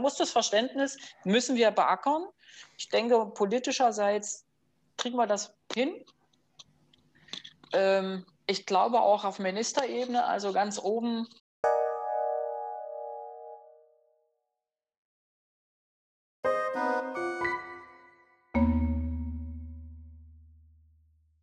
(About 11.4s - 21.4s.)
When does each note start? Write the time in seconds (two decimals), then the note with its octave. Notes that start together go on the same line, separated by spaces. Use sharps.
11.64 A#4 D5 D#5 F#5 G#5
16.45 C5 D#5
16.75 B3 C4 D#4 B4 C#5
17.15 F4 F#5 D6
17.41 B5 B6
18.54 D#2 A#3 B3 C#5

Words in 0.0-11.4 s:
muss das Verständnis, müssen wir beackern. Ich denke, politischerseits kriegen wir das hin. Ähm, ich glaube auch auf Ministerebene, also ganz oben,